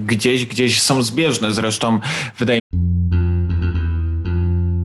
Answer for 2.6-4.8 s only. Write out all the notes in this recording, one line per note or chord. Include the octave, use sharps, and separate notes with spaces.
F2
F2
E2
F2
E2
F2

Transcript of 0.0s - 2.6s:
gdzieś, gdzieś są zbieżne. Zresztą wydaje